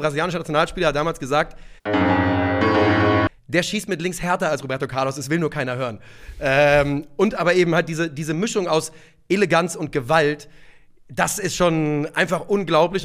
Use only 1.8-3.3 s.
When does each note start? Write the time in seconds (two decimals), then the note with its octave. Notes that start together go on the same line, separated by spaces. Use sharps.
1.85 G#2
1.93 F#2
2.01 F2
2.10 F#2
2.61 A2
2.74 G#2
2.88 F#2
3.00 G#2